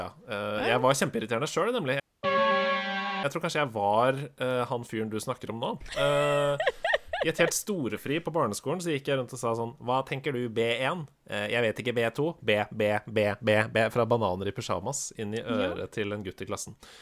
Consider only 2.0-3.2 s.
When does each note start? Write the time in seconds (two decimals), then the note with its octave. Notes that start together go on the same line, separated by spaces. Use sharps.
2.24 G3 C#5
2.37 A3
2.51 G3